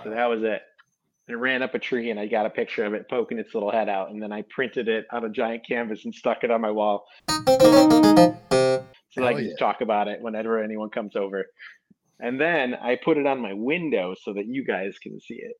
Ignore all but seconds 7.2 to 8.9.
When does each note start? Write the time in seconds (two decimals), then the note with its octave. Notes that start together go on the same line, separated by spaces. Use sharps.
7.29 D#4
7.47 C4
7.60 C4
7.63 A#3 D#4
7.72 C#4
7.76 C4
7.91 A#3
8.03 G#3
8.17 F3
8.51 C3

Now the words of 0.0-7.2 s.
So that was it. It ran up a tree and I got a picture of it poking its little head out. And then I printed it on a giant canvas and stuck it on my wall